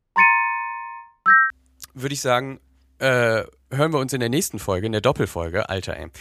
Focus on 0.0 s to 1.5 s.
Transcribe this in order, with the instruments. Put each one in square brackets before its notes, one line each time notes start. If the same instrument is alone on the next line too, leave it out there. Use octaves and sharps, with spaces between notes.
[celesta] A#5 C6 A6 C#7 D#7
E6 G6 A#6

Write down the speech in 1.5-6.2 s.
würde ich sagen, äh, hören wir uns in der nächsten Folge, in der Doppelfolge. Alter, ey.